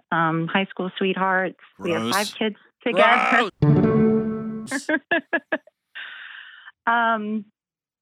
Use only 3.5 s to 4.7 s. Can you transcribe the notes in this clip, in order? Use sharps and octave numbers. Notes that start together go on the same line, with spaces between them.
D3
A3
F#3
A3